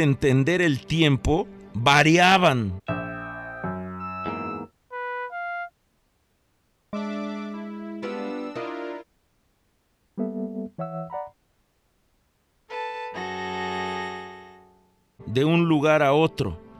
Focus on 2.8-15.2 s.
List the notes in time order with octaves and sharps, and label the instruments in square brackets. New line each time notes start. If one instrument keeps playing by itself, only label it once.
[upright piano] A#1 [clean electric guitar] E5 [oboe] G5
[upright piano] F#2
[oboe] E6
[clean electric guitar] E2 G#2 A#3
[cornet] B4
F5
[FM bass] G#3 [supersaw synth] D4 E5 D6
[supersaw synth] E4
[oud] G3 B3 F4 [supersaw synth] D4 E6
[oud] D4 D#5 [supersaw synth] E4 F4 A#4
[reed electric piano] G3 A#3 B3 A4 E5
E3 C#5 E5 F#5 E6
D5 F#5 A#5 B5
[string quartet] A4 B4 A5
F#2 F#4 G#4 A4 A#6